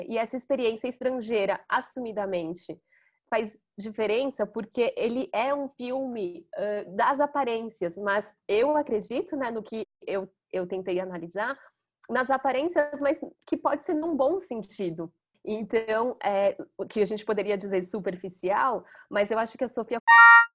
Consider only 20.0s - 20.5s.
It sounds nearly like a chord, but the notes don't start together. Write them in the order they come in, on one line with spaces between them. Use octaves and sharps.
A#5 D6 F6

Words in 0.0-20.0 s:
E essa experiência estrangeira, assumidamente, faz diferença porque ele é um filme uh, das aparências, mas eu acredito, né, no que eu, eu tentei analisar, nas aparências, mas que pode ser num bom sentido. Então, é, o que a gente poderia dizer superficial, mas eu acho que a Sofia